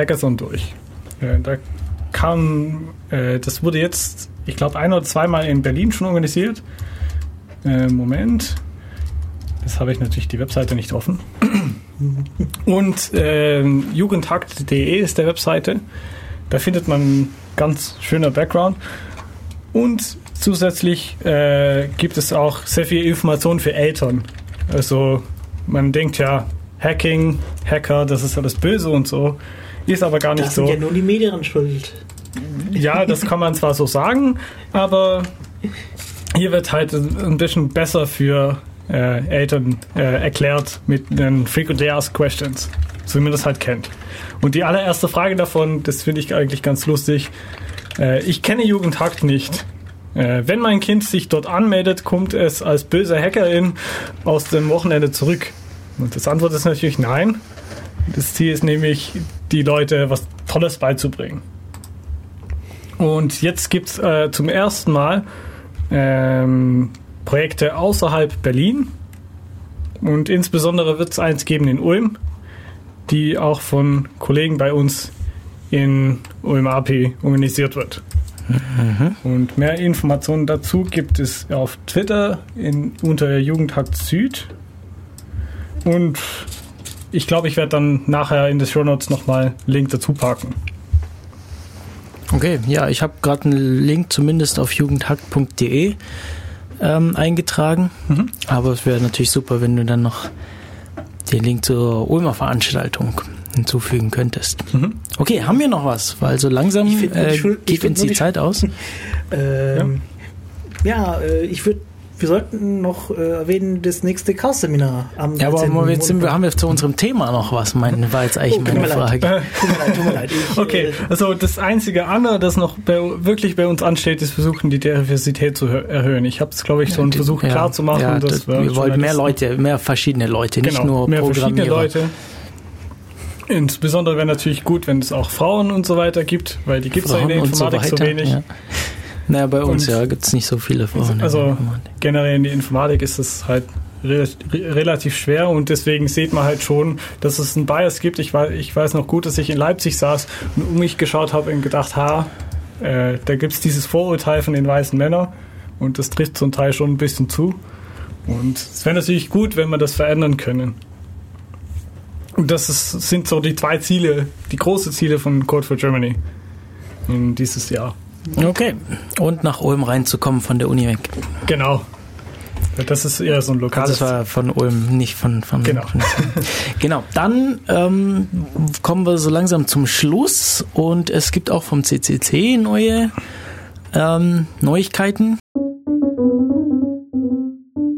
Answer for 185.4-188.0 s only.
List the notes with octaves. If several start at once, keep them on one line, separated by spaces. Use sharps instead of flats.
C#4
D4
C#4
B3
C4
B3
C4
C#4
D#4
D4
C4
C#4
C4
B3
C4
D4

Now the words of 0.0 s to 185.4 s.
Hackathon durch. Äh, da kam, äh, das wurde jetzt, ich glaube, ein oder zweimal in Berlin schon organisiert. Äh, Moment. Jetzt habe ich natürlich die Webseite nicht offen. Und äh, jugendhakt.de ist der Webseite. Da findet man ganz schöner Background. Und zusätzlich äh, gibt es auch sehr viel Information für Eltern. Also man denkt ja, Hacking, Hacker, das ist alles böse und so. Ist aber gar nicht Das so. sind ja nur die Medien schuld. Ja, das kann man zwar so sagen, aber hier wird halt ein bisschen besser für äh, Eltern äh, erklärt mit den Frequently Asked Questions, so wie man das halt kennt. Und die allererste Frage davon, das finde ich eigentlich ganz lustig. Äh, ich kenne Jugendhakt nicht. Äh, wenn mein Kind sich dort anmeldet, kommt es als böse Hackerin aus dem Wochenende zurück. Und das Antwort ist natürlich nein. Das Ziel ist nämlich, die Leute was Tolles beizubringen. Und jetzt gibt es äh, zum ersten Mal ähm, Projekte außerhalb Berlin. Und insbesondere wird es eins geben in Ulm, die auch von Kollegen bei uns in Ulm AP organisiert wird. Und mehr Informationen dazu gibt es auf Twitter in, unter Jugendhakt Süd. Und ich glaube, ich werde dann nachher in den Show Notes nochmal Link dazu packen. Okay, ja, ich habe gerade einen Link zumindest auf jugendhack.de ähm, eingetragen. Mhm. Aber es wäre natürlich super, wenn du dann noch den Link zur Ulmer Veranstaltung hinzufügen könntest. Mhm. Okay, haben wir noch was? Weil so langsam äh, geht uns die Zeit aus. Ähm, ja, äh, ich würde, wir sollten noch äh, erwähnen, das nächste Chaos-Seminar am Ja, aber 13. mal, jetzt sind wir, haben wir zu unserem Thema noch was, mein, war jetzt eigentlich Oh, meine. Frage. Tut mir leid, tut mir leid. Ich, Okay, äh, also das einzige andere, das noch bei, wirklich bei uns ansteht, ist versuchen, die Diversität zu hö- erhöhen. Ich habe es, glaube ich, so Die- versucht ja, klar zu machen. Ja, dass das, wir wollen mehr Leute, mehr verschiedene Leute, nicht genau, nur mehr verschiedene. Leute. Insbesondere wäre natürlich gut, wenn es auch Frauen und so weiter gibt, weil die gibt es ja in der so Informatik so, weiter, wenig. Ja. Naja, bei uns Und- ja gibt es nicht so viele Frauen. Also generell in der Informatik ist es halt re re relativ schwer und deswegen sieht man halt schon, dass es einen Bias gibt. Ich weiß, ich weiß noch gut, dass ich in Leipzig saß und um mich geschaut habe und gedacht, ha, äh, da gibt es dieses Vorurteil von den weißen Männern und das trifft zum Teil schon ein bisschen zu. Und es wäre natürlich gut, wenn wir das verändern können. Und das ist, sind so die zwei Ziele, die großen Ziele von Code for Germany in dieses Jahr. Okay. Und nach Ulm reinzukommen von der Uni weg. Genau. Das ist eher so ein Also lokales das war von Ulm, nicht von... von Genau. Von, genau. Dann ähm, kommen wir so langsam zum Schluss und es gibt auch vom CCC neue ähm, Neuigkeiten.